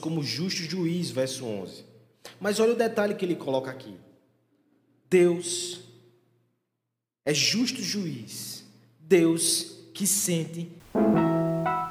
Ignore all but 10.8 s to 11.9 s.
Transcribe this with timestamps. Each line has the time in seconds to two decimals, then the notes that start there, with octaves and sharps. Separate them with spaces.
10.95 G#3 A3 C4 E4 F4 G#4
11.14 E3 F#4 E5 A#5
11.66 F#5 B5 E6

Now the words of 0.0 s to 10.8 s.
como justo juiz, verso 11. Mas olha o detalhe que ele coloca aqui. Deus é justo juiz. Deus que sente